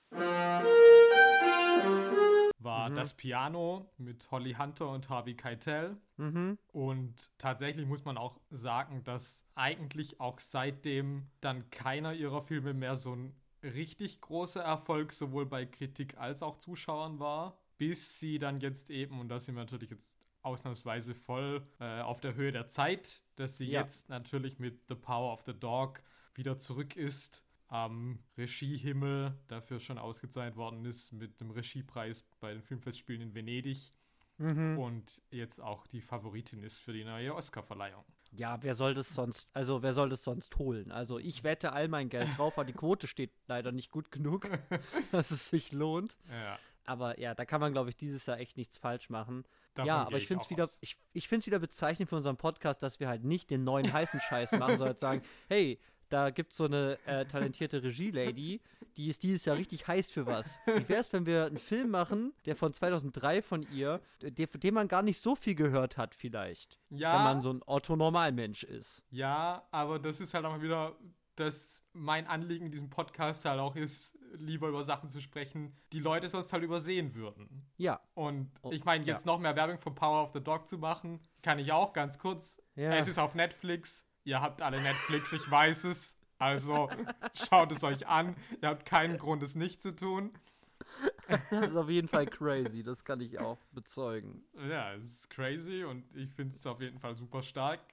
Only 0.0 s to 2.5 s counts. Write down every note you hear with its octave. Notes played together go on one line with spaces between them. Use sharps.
F3
A#4
G5
F4
G3
G#4